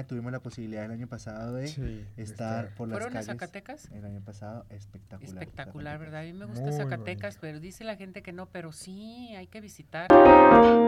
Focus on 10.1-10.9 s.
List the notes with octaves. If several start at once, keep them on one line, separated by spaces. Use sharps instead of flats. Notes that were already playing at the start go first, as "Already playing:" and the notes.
Already playing: C#4 D#4 F4 G4
C4 D#4
A#3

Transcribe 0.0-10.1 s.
Tuvimos la posibilidad el año pasado de Sí, estar por las ¿Fueron a calles. Zacatecas? El año pasado, espectacular. Espectacular, Zacatecas. ¿verdad? A mí me gusta Muy Zacatecas, bonito. pero dice la gente que no, pero sí, hay que visitar.